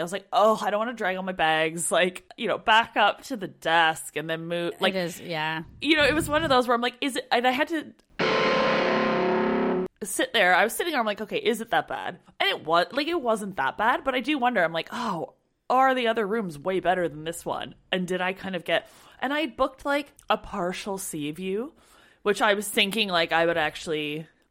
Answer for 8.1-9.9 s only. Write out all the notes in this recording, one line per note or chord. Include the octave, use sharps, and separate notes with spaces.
F#3 A3 F#4 A4 B4 C5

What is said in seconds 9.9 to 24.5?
sit there. I was sitting there. I'm like, okay, is it that bad? And it was like it wasn't that bad, but I do wonder. I'm like, oh, are the other rooms way better than this one? And did I kind of get? And I booked like a partial sea view, which I was thinking like I would actually